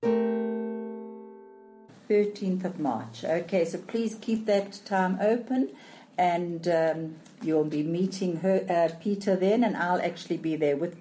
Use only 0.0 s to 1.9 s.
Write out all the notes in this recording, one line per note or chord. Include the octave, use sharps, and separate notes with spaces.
A3 C4 G4 A#4